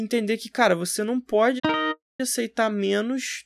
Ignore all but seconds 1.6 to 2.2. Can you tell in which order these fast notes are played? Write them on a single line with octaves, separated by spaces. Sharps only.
D#4 A#4 D#5